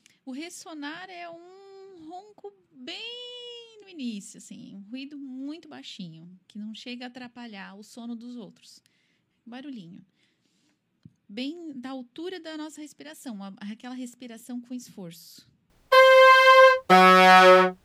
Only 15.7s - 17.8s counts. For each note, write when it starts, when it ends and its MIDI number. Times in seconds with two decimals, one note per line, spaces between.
15.93 16.72 72
16.90 17.64 54